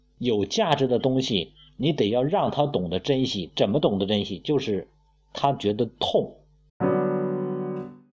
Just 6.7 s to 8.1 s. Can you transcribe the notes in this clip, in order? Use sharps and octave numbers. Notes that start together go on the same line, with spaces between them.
D3 F#3 G3 B3